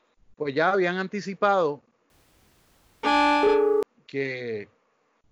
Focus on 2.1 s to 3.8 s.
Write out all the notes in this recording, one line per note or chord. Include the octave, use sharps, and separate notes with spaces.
D4 G#5
G#4 A4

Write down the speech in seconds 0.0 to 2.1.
pues ya habían anticipado